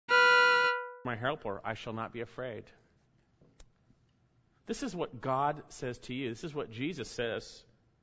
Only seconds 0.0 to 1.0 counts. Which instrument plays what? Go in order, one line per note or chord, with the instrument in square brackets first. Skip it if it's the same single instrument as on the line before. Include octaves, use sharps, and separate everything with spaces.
[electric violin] B4 F6